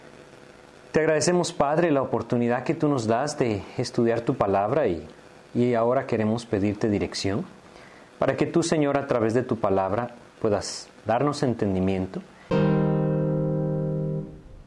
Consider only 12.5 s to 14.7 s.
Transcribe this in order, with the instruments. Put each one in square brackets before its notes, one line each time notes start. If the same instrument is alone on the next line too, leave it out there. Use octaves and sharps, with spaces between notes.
[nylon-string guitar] D#3 G3 C4 D#4 A#4 C5